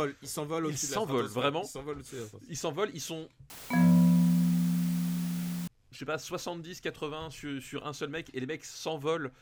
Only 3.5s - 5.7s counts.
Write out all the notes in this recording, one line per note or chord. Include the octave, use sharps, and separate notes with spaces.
F3 B3